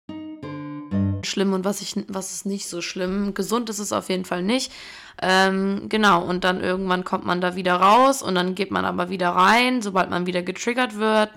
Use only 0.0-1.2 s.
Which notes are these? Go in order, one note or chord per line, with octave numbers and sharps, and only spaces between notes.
D#4
D3 C5
G2 D4 D#5